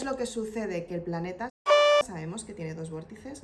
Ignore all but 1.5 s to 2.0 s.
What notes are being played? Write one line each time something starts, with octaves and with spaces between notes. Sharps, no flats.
D5